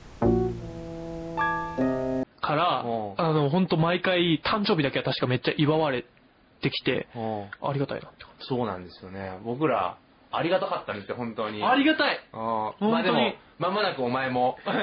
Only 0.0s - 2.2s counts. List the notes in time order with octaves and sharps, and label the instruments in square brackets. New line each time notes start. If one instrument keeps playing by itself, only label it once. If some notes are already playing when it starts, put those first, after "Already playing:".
[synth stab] A#1 A#2 [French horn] F#4
[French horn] E3
[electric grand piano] A5 D6 G#6
[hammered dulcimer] C3 D#5